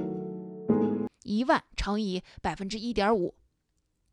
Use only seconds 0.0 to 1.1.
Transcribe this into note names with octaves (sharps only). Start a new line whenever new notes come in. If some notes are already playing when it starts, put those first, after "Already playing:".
Already playing: D#3 F#3 A3 E4
A2 G#3 B3 D#4 G#4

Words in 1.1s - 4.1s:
一万乘以百分之一点五。